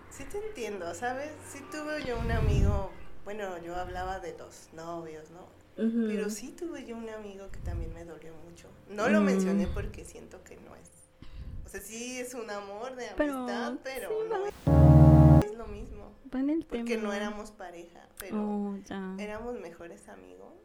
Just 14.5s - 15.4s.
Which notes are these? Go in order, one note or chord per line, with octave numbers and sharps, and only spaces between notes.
D#2 C#3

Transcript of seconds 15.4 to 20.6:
es lo mismo. Va en el tema. Porque no éramos pareja, pero Oh, ya. éramos mejores amigos.